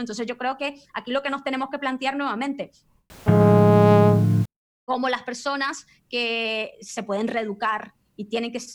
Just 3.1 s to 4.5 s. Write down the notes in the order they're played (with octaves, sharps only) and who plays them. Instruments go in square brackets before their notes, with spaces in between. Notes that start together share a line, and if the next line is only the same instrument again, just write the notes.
[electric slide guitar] A2 D3 F3 [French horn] G#3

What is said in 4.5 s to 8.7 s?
como las personas que se pueden reeducar y tienen que